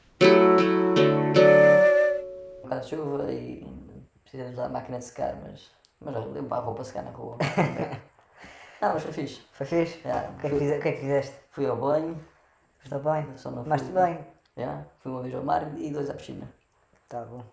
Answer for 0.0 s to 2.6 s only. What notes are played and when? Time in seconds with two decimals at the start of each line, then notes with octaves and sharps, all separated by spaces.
0.21 F#3 A3 E4 G4
0.39 F#4
0.58 F#3 A3 E4
0.96 D3 F#3 A3
1.34 D3 F#3 A3 D5